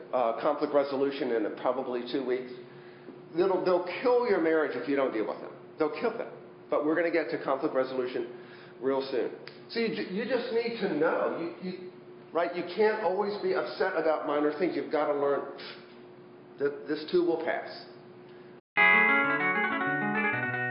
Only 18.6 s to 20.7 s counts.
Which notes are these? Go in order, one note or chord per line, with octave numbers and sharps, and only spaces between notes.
F#3 E4 G#4
A3
C#4
D3
E4
F#3 F#4
A3 G#4
F#4
C#4 E4
F#4
D3
G#3
D4 A4
G#4
B2 F#4
F#4
B2
F#4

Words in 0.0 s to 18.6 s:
uh, conflict resolution in probably two weeks, they'll, they'll kill your marriage if you don't deal with them. They'll kill them. But we're going to get to conflict resolution real soon. So you, you just need to know, you, you, right? You can't always be upset about minor things. You've got to learn that this too will pass.